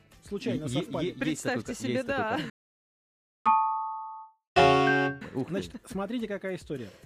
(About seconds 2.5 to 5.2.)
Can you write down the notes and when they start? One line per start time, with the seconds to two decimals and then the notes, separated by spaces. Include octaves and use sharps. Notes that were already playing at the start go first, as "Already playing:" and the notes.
3.46 A5 C#6 D#6
4.56 C#3 C#4 F#4 F5
4.87 G6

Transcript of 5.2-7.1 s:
ты. Значит, смотрите, какая история.